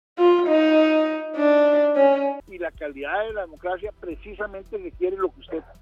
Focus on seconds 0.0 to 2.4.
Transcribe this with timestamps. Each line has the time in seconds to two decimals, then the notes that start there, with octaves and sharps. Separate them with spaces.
0.18 F4
0.47 D#4
1.37 D4
1.96 C#4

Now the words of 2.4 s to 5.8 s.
Y la calidad de la democracia precisamente requiere lo que usted